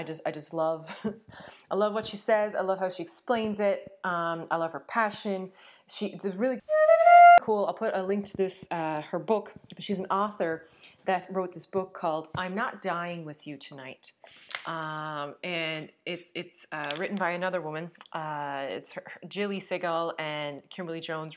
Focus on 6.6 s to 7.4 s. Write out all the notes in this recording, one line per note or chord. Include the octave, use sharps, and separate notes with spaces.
D#5
E5
E5
F5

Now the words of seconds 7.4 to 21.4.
cool. I'll put a link to this, uh, her book. She's an author that wrote this book called "I'm Not Dying with You Tonight." Um, and it's it's uh, written by another woman. Uh, it's her, Gilly Segal and Kimberly Jones